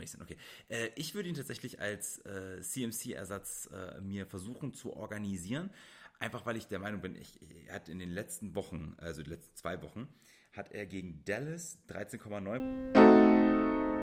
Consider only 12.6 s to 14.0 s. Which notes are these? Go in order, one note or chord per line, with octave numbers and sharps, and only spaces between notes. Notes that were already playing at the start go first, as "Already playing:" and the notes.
Already playing: C4
A3 C4 D#4 F#4 A4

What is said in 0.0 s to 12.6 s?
Mason, okay. Äh, ich würde ihn tatsächlich als äh, CMC-Ersatz äh, mir versuchen zu organisieren. Einfach weil ich der Meinung bin, ich, er hat in den letzten Wochen, also die letzten zwei Wochen, hat er gegen Dallas 13,9